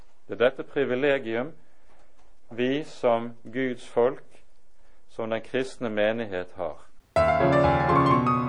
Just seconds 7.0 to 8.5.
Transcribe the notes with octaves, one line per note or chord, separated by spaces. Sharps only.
D#2 E5
F5
C#3 F3 C#5
D5
D#2 G#5
G#5
C#3 F3 C6
C#6
C6
B2 C#6
D#6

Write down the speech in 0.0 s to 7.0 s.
Det er dette privilegium vi som Guds folk, som den kristne menighet, har.